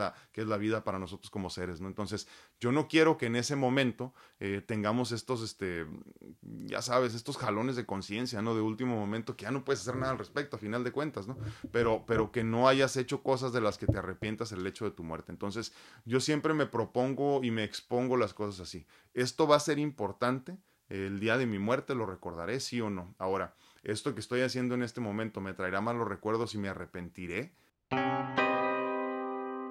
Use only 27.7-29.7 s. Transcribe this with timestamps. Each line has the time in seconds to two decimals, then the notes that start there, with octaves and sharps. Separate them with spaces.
27.93 C3 C#4
28.38 C4 G4 B4 D#5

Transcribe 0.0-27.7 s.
la, que es la vida para nosotros como seres, ¿no? Entonces, yo no quiero que en ese momento eh, tengamos estos, este, ya sabes, estos jalones de conciencia, ¿no? De último momento, que ya no puedes hacer nada al respecto, a final de cuentas, ¿no? Pero, pero que no hayas hecho cosas de las que te arrepientas el hecho de tu muerte. Entonces, yo siempre me propongo y me expongo las cosas así. Esto va a ser importante. El día de mi muerte lo recordaré, sí o no. Ahora, esto que estoy haciendo en este momento me traerá malos recuerdos y me arrepentiré